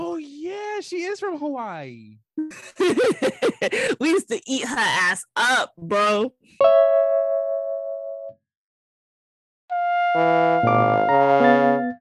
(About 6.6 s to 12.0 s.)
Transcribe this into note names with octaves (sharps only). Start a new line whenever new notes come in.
C#5 E5
F5
E3
G#1 A#2 D6
C#3 A#5
B3 A6